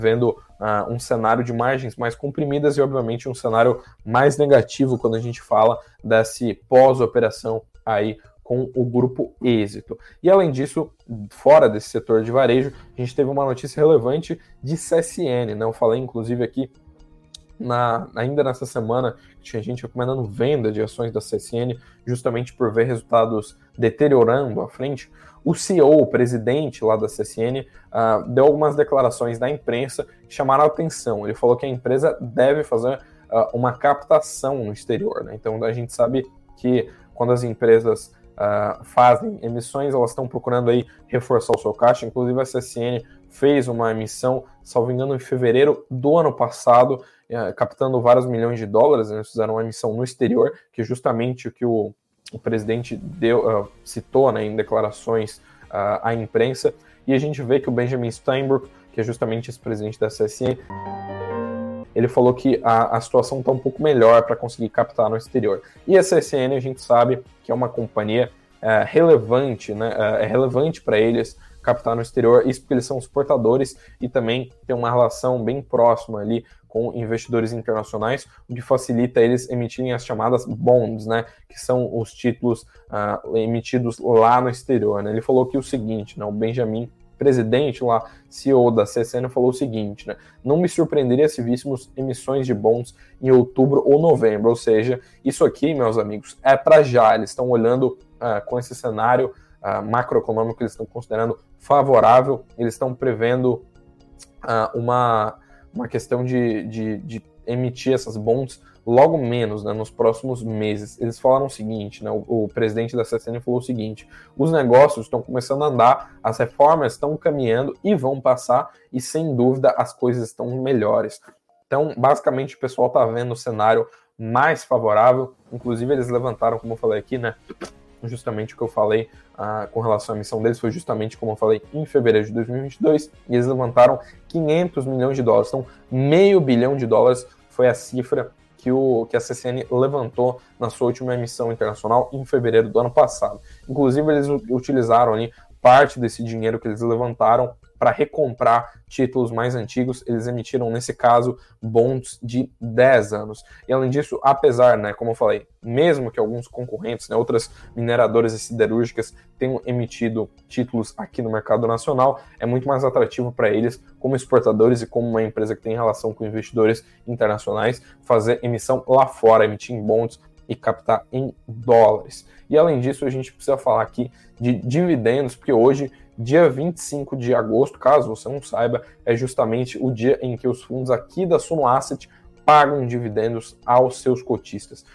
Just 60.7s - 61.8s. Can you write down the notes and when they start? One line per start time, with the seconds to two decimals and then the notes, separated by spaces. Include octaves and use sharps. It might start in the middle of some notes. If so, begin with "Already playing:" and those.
Already playing: G2 A#5
60.86 G3 G5
61.08 G2 D5
61.20 A#4
61.30 A#3 C5
61.53 A#3